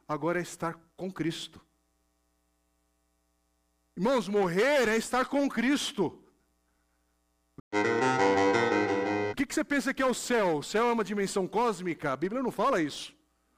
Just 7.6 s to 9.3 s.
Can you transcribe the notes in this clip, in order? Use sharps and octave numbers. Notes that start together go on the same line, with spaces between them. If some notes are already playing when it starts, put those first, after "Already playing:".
G#2
A#2
C3
G2
G2
A#2
G#2
G2
G#2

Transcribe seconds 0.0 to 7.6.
agora é estar com Cristo. Irmãos, morrer é estar com Cristo. O